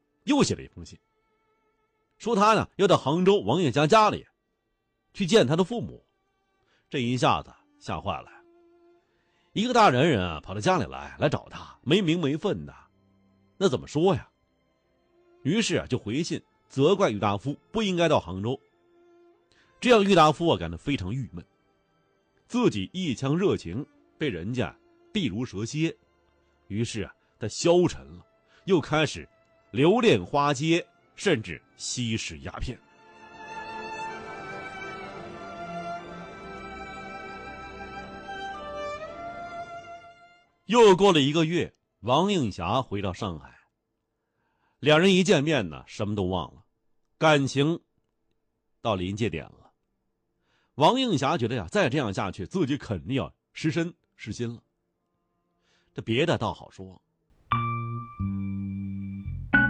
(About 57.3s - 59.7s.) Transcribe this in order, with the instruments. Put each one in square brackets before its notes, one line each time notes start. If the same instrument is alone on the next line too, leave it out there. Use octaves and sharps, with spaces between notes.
[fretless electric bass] A#2 [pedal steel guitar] D6
[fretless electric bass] G2
F1
[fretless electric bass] B1 G#3 A3 [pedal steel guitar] C#4 F#6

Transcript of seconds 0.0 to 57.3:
又写了一封信，说他呢要到杭州王映霞家里去见他的父母。这一下子吓坏了，一个大男人啊跑到家里来来找他，没名没分的，那怎么说呀？于是啊，就回信责怪郁达夫不应该到杭州。这样，郁达夫啊感到非常郁闷，自己一腔热情被人家避如蛇蝎。于是啊，他消沉了，又开始留恋花街，甚至吸食鸦片。又过了一个月，王映霞回到上海。两人一见面呢，什么都忘了，感情到临界点了。王映霞觉得呀，再这样下去，自己肯定要失身失心了。这别的倒好说，